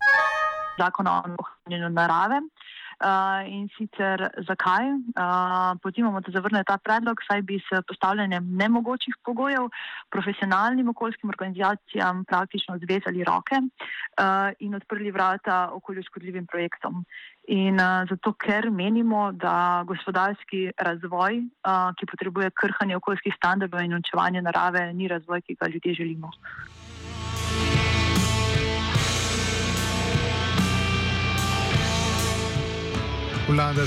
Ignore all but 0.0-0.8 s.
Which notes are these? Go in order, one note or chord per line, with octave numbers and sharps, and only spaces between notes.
G#5
C#5
A5
D#5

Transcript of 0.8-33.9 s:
zakona o ohranjanju narave. Uh, in sicer zakaj? Uh, Pozivamo, da zavrnejo ta predlog, saj bi s postavljanjem nemogočih pogojev profesionalnim okoljskim organizacijam praktično zvezali roke uh, in odprli vrata okolju škodljivim projektom. In uh, zato, ker menimo, da gospodarski razvoj, uh, ki potrebuje krhanje okoljskih standardov in učevanje narave, ni razvoj, ki ga ljudje želimo. Vlada